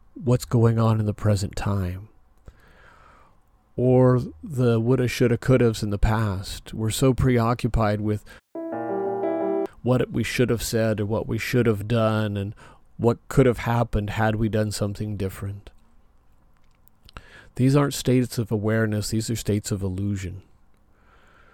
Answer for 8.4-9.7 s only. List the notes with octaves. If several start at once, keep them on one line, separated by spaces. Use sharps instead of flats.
E4
A#2
G3
A#2
E4
G3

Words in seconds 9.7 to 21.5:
what we should have said or what we should have done and what could have happened had we done something different. These aren't states of awareness, these are states of illusion.